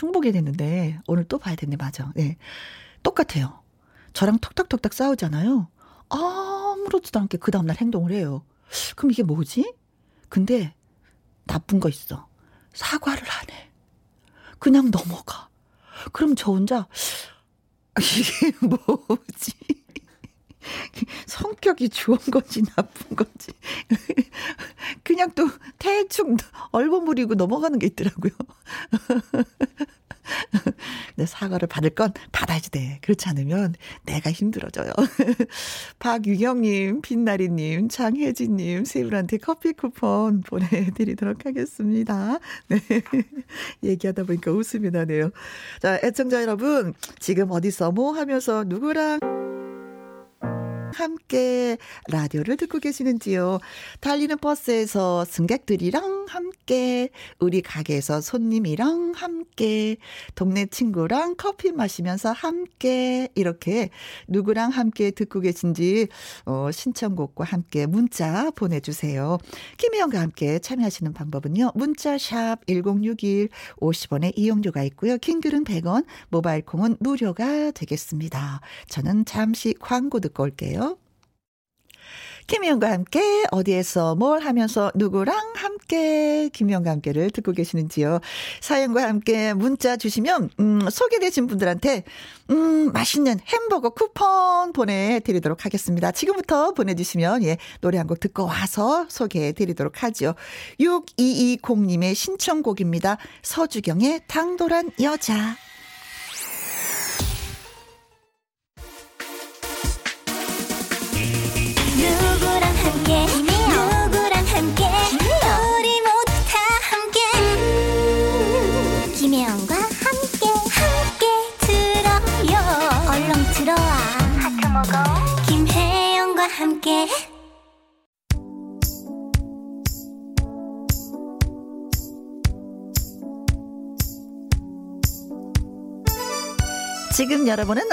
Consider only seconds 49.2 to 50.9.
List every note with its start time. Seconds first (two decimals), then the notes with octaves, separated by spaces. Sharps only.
49.22 G3 C4 G4 A#4
50.41 A#2 F3 A#3 D#4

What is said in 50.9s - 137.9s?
함께 라디오를 듣고 계시는지요? 달리는 버스에서 승객들이랑 함께, 우리 가게에서 손님이랑 함께, 동네 친구랑 커피 마시 면서 함께 이렇게 누구랑 함께 듣고 계신지 어 신청곡과 함께 문자 보내 주세요. 김혜영과 함께 참여하시는 방법은요. 문자 샵1061 50원의 이용료가 있고요. 킹글은 100원, 모바일 콩은 무료가 되겠습니다. 저는 잠시 광고 듣고 올게요. 김희영과 함께 어디에서 뭘 하면서 누구랑 함께 김희영과 함께를 듣고 계시는지요. 사연과 함께 문자 주시면 음, 소개되신 분들한테 음, 맛있는 햄버거 쿠폰 보내드리도록 하겠습니다. 지금부터 보내주시면 예 노래 한곡 듣고 와서 소개해드리도록 하죠. 6220님의 신청곡입니다. 서주경의 당돌한 여자. 누구랑 함께 여러분은